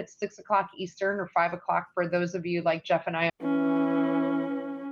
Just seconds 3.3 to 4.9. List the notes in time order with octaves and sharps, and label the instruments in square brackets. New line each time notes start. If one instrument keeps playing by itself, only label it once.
[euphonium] E3 [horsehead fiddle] C#4